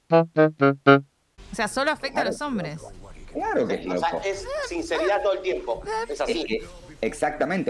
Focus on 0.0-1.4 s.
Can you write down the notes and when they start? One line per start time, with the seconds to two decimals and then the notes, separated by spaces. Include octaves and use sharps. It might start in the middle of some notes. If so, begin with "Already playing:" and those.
0.12 E3
0.37 D#3
0.61 C#3
0.87 C#3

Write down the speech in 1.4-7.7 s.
O sea, solo afecta a los hombres. Claro que es O sea, loco. es sinceridad todo el tiempo. Es así. que- exactamente.